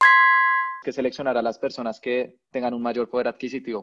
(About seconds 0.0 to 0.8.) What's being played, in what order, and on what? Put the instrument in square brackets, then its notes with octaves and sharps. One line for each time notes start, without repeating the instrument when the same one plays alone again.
[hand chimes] C6 G#6 B6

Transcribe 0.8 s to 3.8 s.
que seleccionar a las personas que tengan un mayor poder adquisitivo,